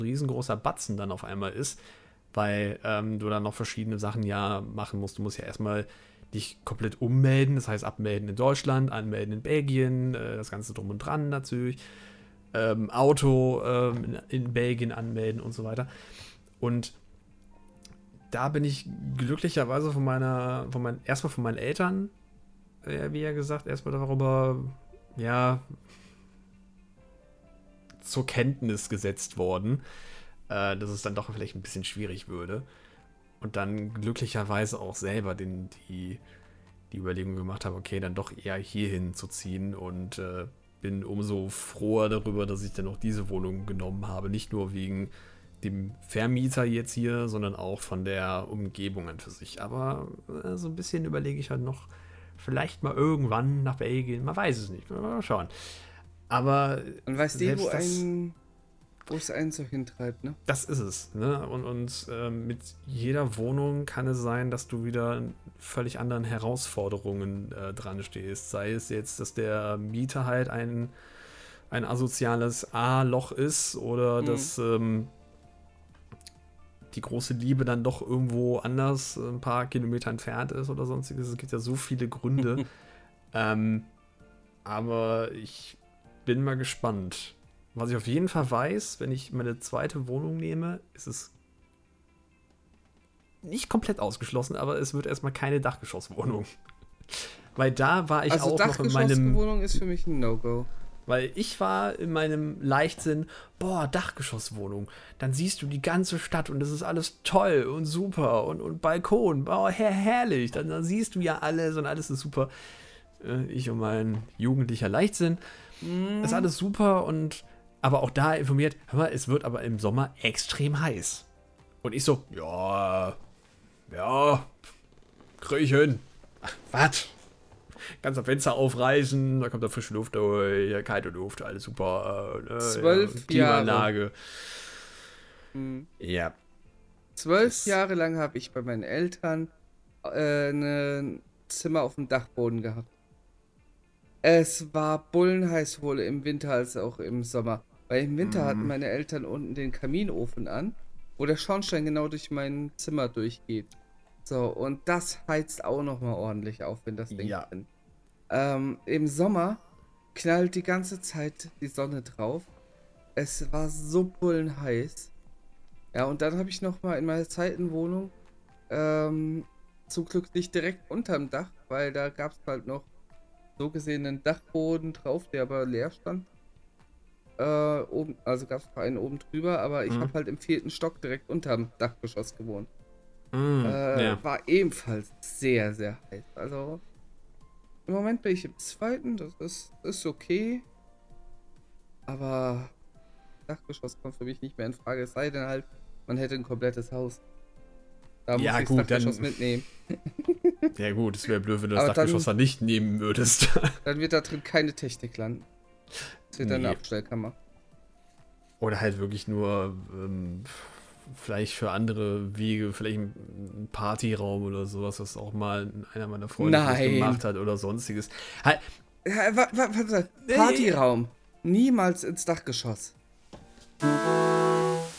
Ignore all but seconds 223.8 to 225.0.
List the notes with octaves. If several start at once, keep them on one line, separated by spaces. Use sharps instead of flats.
D3 A3 E4
E3 F#4